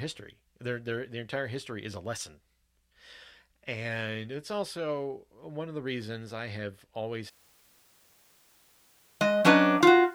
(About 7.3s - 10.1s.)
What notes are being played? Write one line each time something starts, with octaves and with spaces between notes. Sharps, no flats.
G#3 D#5
F#3 C#4 D4 B4 D#5
F4 F#4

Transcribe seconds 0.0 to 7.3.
history. Their their their entire history is a lesson. And it's also one of the reasons I have always